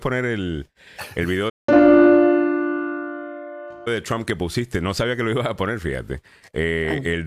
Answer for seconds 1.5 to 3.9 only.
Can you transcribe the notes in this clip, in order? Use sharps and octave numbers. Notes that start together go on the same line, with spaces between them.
D4 F4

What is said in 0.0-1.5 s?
poner el, el video